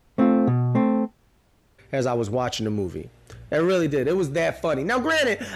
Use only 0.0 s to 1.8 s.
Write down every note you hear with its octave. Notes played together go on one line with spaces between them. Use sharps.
A3 C4 F4
B2
A3 C4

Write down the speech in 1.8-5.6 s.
as I was watching the movie. It really did. It was that funny. Now, granted,